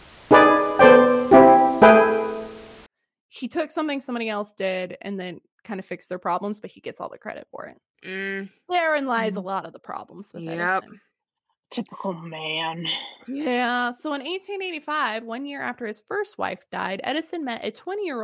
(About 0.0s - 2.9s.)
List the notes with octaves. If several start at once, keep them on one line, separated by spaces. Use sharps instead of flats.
D#4 G#4 B4 D5
B3 A4 C5 D5 G5
C4 E4 G4
A3 G#4 B4 E5 G5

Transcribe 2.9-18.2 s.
he took something somebody else did and then kind of fixed their problems, but he gets all the credit for it. Mm, Therein lies a lot of the problems with Yep. Edison. Typical man. Yeah. So in 1885, one year after his first wife died, Edison met a 20 year